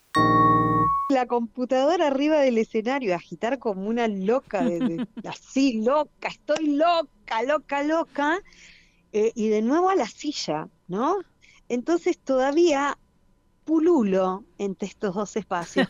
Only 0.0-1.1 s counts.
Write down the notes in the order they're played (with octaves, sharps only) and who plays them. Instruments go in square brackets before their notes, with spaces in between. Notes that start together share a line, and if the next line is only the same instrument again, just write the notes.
[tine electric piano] A#1 D#3 A#6 [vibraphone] C#6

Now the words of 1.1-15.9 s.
la computadora arriba del escenario a agitar como una loca, de- de- así loca, estoy loca, loca, loca, eh, y de nuevo a la silla, ¿no? Entonces todavía pululo entre estos dos espacios,